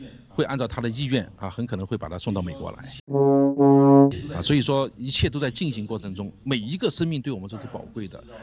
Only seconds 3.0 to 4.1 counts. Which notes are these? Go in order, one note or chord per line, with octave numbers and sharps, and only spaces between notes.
C#3
C#3